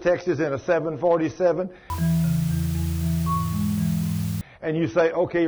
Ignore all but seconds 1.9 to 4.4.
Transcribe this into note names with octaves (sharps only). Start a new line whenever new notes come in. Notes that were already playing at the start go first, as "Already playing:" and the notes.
Already playing: E2 B5
E3
C#3
E2
E2
E3
G#2 C#6
G#3
E3
G#2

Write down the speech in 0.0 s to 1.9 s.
Texas in a 747